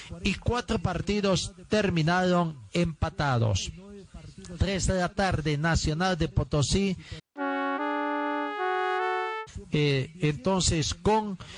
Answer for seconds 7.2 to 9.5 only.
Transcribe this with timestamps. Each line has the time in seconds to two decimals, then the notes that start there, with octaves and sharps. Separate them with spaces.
7.38 C#4 F#4
7.78 D4 G#4
8.59 F#4
9.00 A4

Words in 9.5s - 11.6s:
eh, entonces con